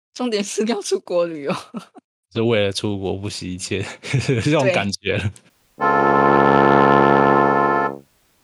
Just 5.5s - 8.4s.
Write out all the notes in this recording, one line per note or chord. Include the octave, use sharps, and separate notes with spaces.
C#2 C4 F4 A4